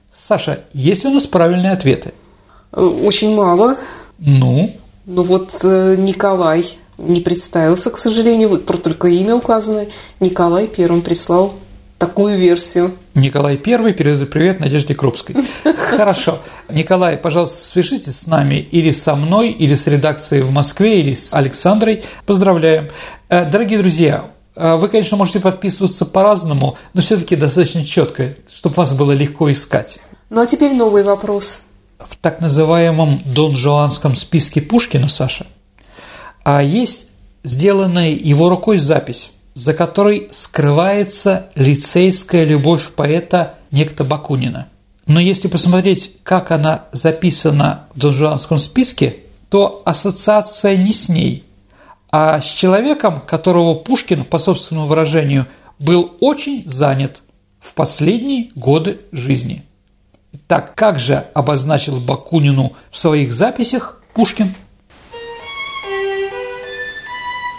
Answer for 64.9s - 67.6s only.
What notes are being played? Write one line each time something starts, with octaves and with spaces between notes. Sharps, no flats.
A#4
C#6
G4
B4
A6
B5